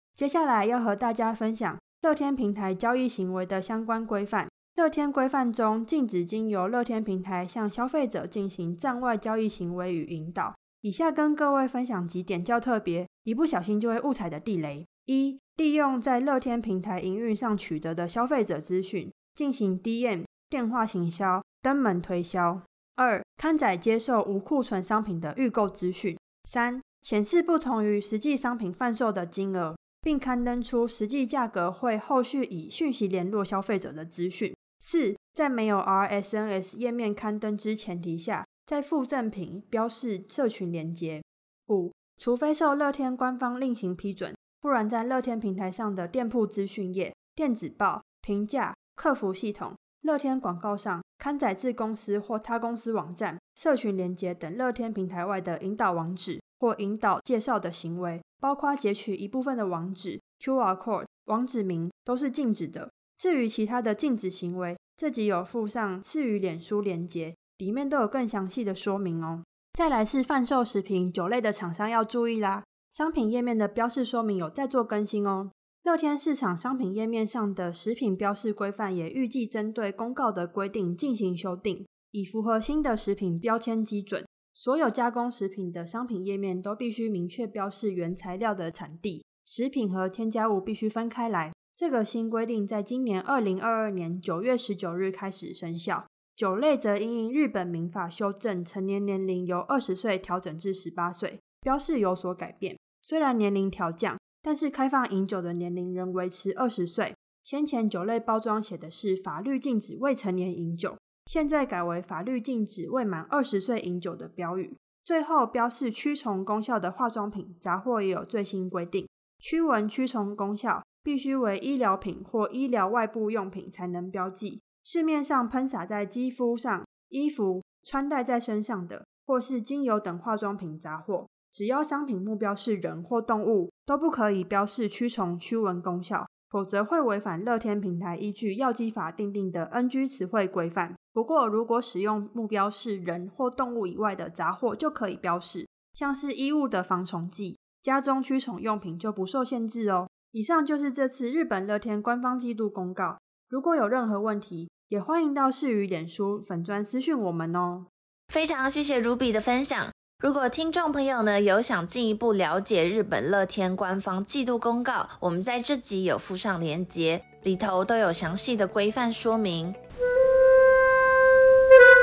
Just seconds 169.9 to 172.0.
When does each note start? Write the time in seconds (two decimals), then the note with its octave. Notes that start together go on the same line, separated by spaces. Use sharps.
169.98 B4
170.16 C5
171.70 C5
171.78 B4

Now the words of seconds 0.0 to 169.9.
接下来要和大家分享乐天平台交易行为的相关规范。乐天规范中禁止经由乐天平台向消费者进行站外交易行为与引导。以下跟各位分享几点较特别，一不小心就会误踩的地雷。一利用在乐天平台营运上取得的消费者资讯进行 DM 电话行销、登门推销。二、刊载接受无库存商品的预购资讯。三、显示不同于实际商品贩售的金额，并刊登出实际价格会后续以讯息联络消费者的资讯。四、在没有 RSNS 页面刊登之前提下，在附赠品标示社群连接。五、除非受乐天官方另行批准。不然，在乐天平台上的店铺资讯页、电子报、评价、客服系统、乐天广告上刊载自公司或他公司网站、社群连接等乐天平台外的引导网址或引导介绍的行为，包括截取一部分的网址、QR code、网址名，都是禁止的。至于其他的禁止行为，这集有附上次于脸书连接，里面都有更详细的说明哦。再来是贩售食品、酒类的厂商要注意啦。商品页面的标示说明有在做更新哦。乐天市场商品页面上的食品标示规范也预计针对公告的规定进行修订，以符合新的食品标签基准。所有加工食品的商品页面都必须明确标示原材料的产地，食品和添加物必须分开来。这个新规定在今年二零二二年九月十九日开始生效。酒类则因日本民法修正，成年年龄由二十岁调整至十八岁，标示有所改变。虽然年龄调降，但是开放饮酒的年龄仍维持二十岁。先前酒类包装写的是法律禁止未成年饮酒，现在改为法律禁止未满二十岁饮酒的标语。最后标示驱虫功效的化妆品、杂货也有最新规定，驱蚊驱虫功效必须为医疗品或医疗外部用品才能标记。市面上喷洒在肌肤上、衣服、穿戴在身上的，或是精油等化妆品杂货。只要商品目标是人或动物，都不可以标示驱虫驱蚊功效，否则会违反乐天平台依据药剂法定定的 NG 词汇规范。不过，如果使用目标是人或动物以外的杂货，就可以标示，像是衣物的防虫剂、家中驱虫用品就不受限制哦。以上就是这次日本乐天官方季度公告。如果有任何问题，也欢迎到视于脸书粉专私讯我们哦。非常谢谢 Ruby 的分享。如果听众朋友呢有想进一步了解日本乐天官方季度公告，我们在这集有附上连结，里头都有详细的规范说明。